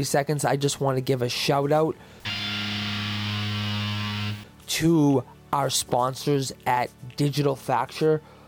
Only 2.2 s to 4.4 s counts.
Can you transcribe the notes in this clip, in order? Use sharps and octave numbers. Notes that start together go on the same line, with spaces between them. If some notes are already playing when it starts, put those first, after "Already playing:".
G#2 F5